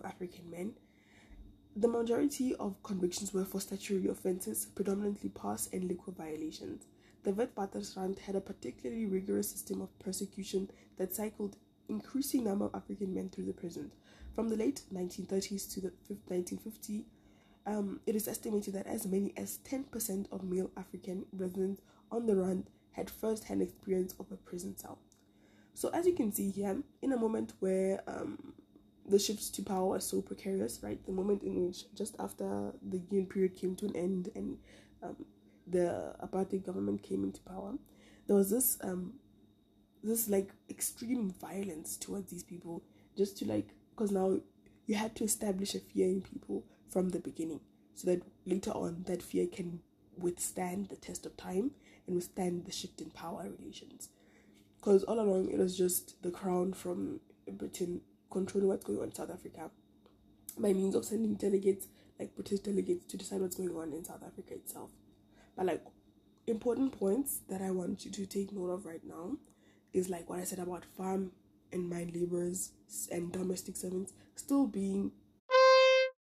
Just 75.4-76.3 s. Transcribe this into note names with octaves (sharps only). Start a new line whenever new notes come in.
C5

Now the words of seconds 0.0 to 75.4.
African men. The majority of convictions were for statutory offences, predominantly pass and liquor violations. The Witwatersrand had a particularly rigorous system of persecution that cycled increasing number of African men through the prison. From the late 1930s to the 1950s, um, it is estimated that as many as 10% of male African residents on the Rand had first hand experience of a prison cell. So, as you can see here, in a moment where um, the shifts to power are so precarious, right? The moment in which just after the Union period came to an end and um, the apartheid government came into power, there was this um, this like extreme violence towards these people, just to like because now you had to establish a fear in people from the beginning so that later on that fear can withstand the test of time and withstand the shift in power relations. Because all along it was just the crown from Britain controlling what's going on in South Africa by means of sending delegates, like British delegates, to decide what's going on in South Africa itself. But like important points that I want you to take note of right now is like what I said about farm and mine laborers and domestic servants still being